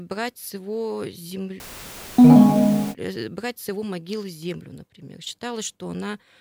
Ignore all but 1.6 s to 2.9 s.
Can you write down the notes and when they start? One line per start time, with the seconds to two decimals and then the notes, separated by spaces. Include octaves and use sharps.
2.18 B3
2.24 D#3
2.30 C#4
2.36 G#3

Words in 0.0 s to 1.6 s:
брать с его, земли,